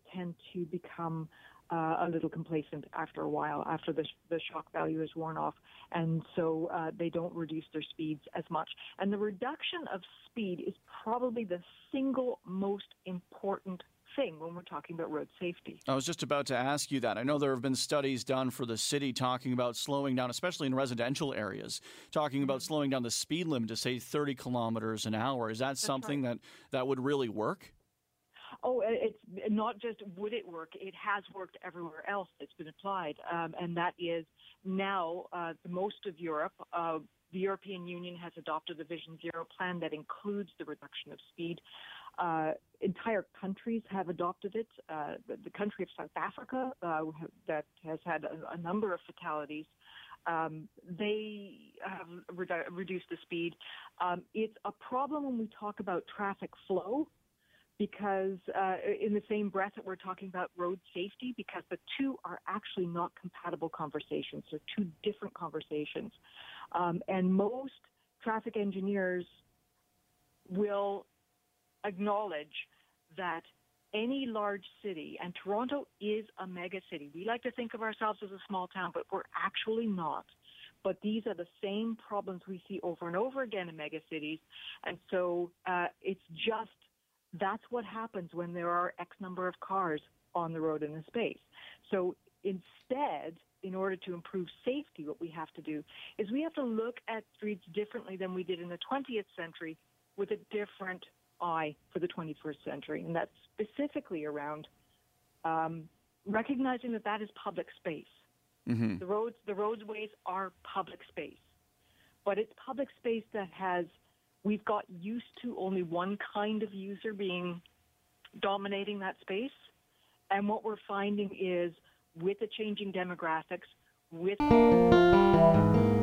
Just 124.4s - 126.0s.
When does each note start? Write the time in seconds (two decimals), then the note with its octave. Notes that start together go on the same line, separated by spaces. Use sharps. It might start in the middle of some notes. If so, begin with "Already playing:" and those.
Already playing: D4
124.51 A#3
124.72 F3
124.92 F4
125.13 G3
125.33 E3
125.54 G#2
125.74 A#3